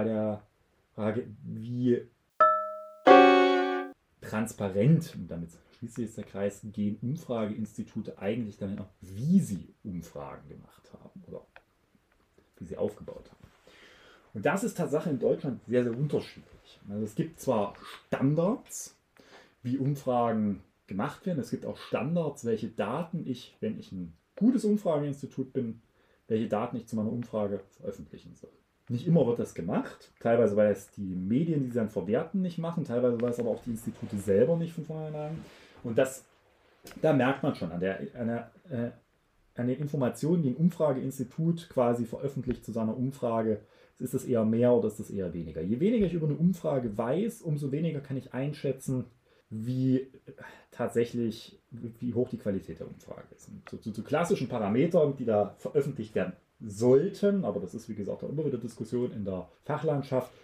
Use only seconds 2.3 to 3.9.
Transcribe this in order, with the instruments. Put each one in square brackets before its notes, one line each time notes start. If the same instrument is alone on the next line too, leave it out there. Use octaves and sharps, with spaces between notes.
[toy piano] D#5 E6
[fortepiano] C#4 G4 [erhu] F#4 [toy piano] C5 F#5 C#6